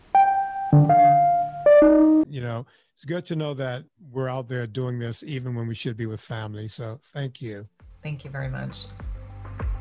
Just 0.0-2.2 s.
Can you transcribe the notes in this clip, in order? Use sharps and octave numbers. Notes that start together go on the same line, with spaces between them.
G5
D3
F5
D5
D#4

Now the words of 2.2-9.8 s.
You know, it's good to know that we're out there doing this even when we should be with family. So thank you. Thank you very much.